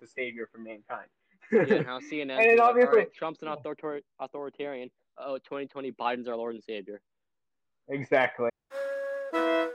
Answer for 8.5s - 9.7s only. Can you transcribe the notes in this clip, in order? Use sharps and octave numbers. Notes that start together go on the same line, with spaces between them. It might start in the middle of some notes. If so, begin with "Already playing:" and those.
C#5
A#3 E4 B4 C5 E5